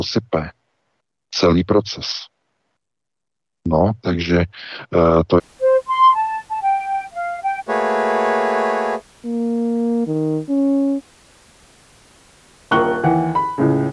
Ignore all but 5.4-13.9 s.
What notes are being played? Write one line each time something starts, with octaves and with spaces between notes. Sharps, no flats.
C5
C6
A5
A5
G5
F5
G5
A3 A#3 F#4 G#4 B4 C#5
A#3
D#3
C#4
D#1 A#1 A#4 C#6 F#6 G7
D#2 E3 F#5
B5
C#2 A2 C#3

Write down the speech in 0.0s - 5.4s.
sype. Celý proces. No, takže e, to